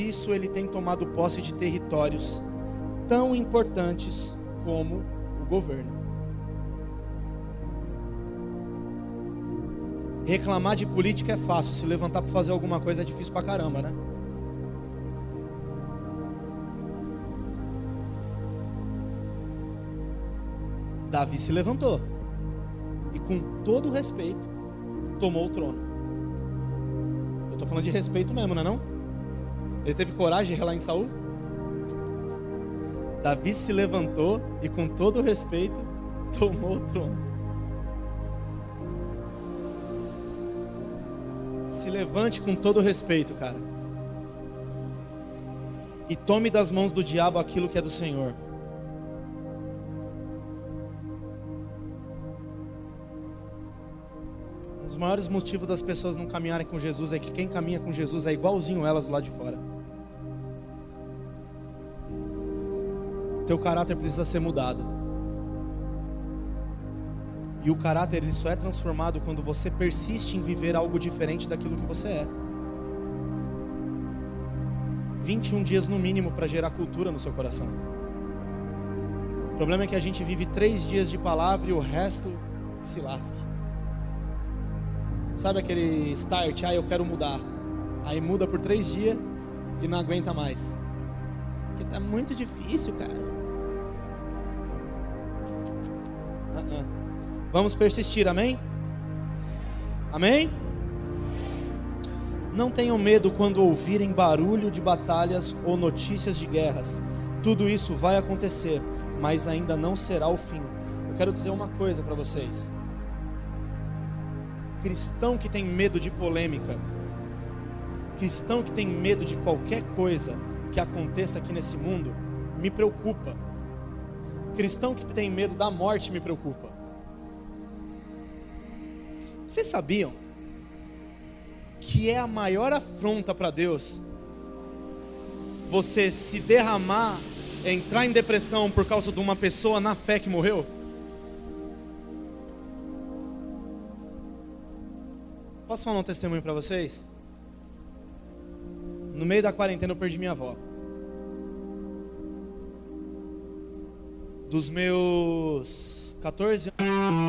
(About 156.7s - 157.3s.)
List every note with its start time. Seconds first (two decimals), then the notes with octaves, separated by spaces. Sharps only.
156.80 G3
157.09 E3